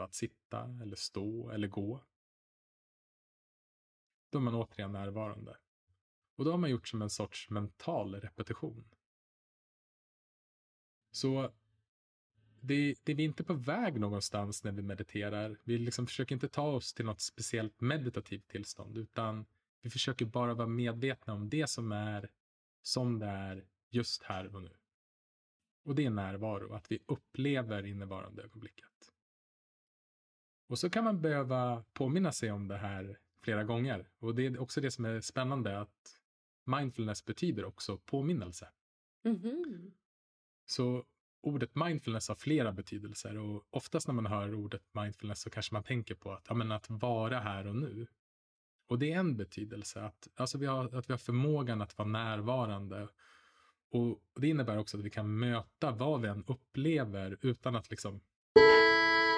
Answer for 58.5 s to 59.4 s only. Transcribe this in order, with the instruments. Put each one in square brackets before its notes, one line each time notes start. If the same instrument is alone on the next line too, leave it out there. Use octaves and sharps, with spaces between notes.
[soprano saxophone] E4 [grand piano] A4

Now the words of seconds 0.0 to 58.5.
att sitta eller stå eller gå. Då är man återigen närvarande. Och då har man gjort som en sorts mental repetition. Så det, det är vi inte på väg någonstans när vi mediterar. Vi liksom försöker inte ta oss till något speciellt meditativt tillstånd, utan vi försöker bara vara medvetna om det som är som det är just här och nu. Och det är närvaro, att vi upplever innevarande ögonblicket. Och så kan man behöva påminna sig om det här flera gånger. Och det är också det som är spännande, att mindfulness betyder också påminnelse. Mm -hmm. Så ordet mindfulness har flera betydelser och oftast när man hör ordet mindfulness så kanske man tänker på att, ja, men att vara här och nu. Och det är en betydelse, att, alltså vi har, att vi har förmågan att vara närvarande och det innebär också att vi kan möta vad vi än upplever utan att liksom